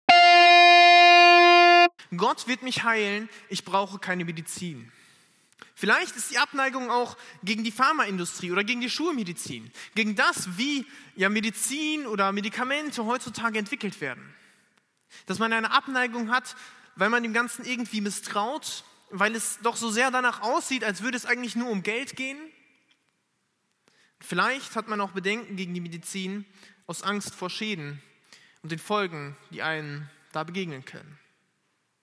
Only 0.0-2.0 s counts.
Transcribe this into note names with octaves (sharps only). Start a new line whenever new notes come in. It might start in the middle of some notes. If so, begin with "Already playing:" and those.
F4 F5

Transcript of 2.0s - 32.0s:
Gott wird mich heilen, ich brauche keine Medizin. Vielleicht ist die Abneigung auch gegen die Pharmaindustrie oder gegen die Schulmedizin, gegen das, wie ja Medizin oder Medikamente heutzutage entwickelt werden. Dass man eine Abneigung hat, weil man dem Ganzen irgendwie misstraut, weil es doch so sehr danach aussieht, als würde es eigentlich nur um Geld gehen. Vielleicht hat man auch Bedenken gegen die Medizin aus Angst vor Schäden und den Folgen, die einen da begegnen können.